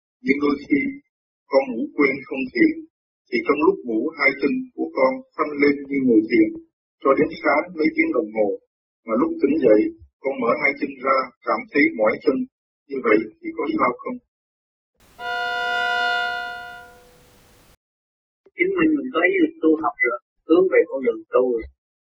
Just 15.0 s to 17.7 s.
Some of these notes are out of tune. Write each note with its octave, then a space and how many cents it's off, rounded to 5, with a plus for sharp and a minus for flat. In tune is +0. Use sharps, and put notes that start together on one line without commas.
B4 +0 F5 +30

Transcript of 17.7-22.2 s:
Chính mình mình có ý tu học rồi hướng về con đường tu rồi